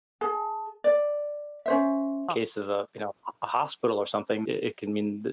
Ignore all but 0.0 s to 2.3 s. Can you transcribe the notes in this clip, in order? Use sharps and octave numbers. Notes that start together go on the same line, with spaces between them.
G#4 A5
D5
C#4 C5 E5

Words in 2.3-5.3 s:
the case of a you know a hospital or something, it, it can mean the,